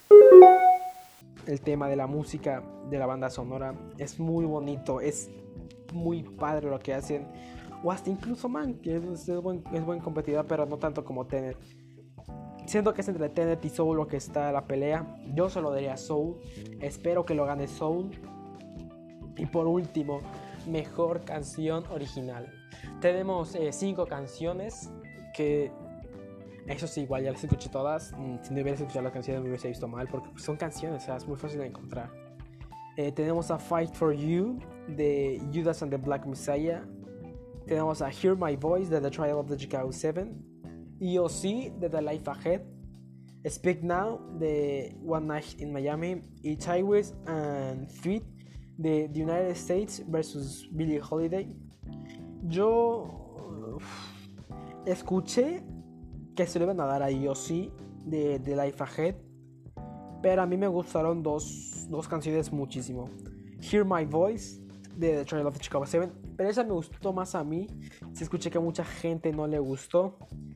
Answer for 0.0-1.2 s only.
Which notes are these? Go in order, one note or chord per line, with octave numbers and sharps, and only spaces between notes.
G#4
C5
F#4
F#5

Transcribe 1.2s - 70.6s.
el tema de la música de la banda sonora es muy bonito, es muy padre lo que hacen. O hasta incluso Man, que es, buen, competidor, pero no tanto como Tenet. Siento que es entre Tenet y Soul lo que está la pelea. Yo se lo daría a Soul. Espero que lo gane Soul. Y por último, mejor canción original. Tenemos eh, cinco canciones que eso sí, igual ya las escuché todas. Mm, si no hubieras escuchado las canciones me hubiese visto mal porque son canciones, o sea, es muy fácil de encontrar. Eh, tenemos a Fight for You de Judas and the Black Messiah. Tenemos a Hear My Voice de The Trial of the Chicago 7. EOC de The Life Ahead. Speak Now de One Night in Miami. Y Tywist and Feet de The United States versus Billie Holiday. Yo escuché que se le iban a dar a EOC de The Life Ahead. Pero a mí me gustaron dos dos canciones muchísimo. Hear My Voice de The Trial of the Chicago 7, pero esa me gustó más a mí. Se escuché que a mucha gente no le gustó,